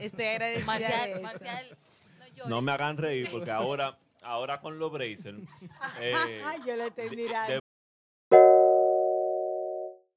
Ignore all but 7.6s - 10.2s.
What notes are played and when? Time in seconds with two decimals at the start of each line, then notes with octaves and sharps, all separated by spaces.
8.31 F#4 A#4 C#5 D#5 F#5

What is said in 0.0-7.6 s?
estoy agradecida de Marcial, eso. Marcial, no llores. No me hagan reír porque ahora, ahora con los bracer, eh, yo lo estoy mirando.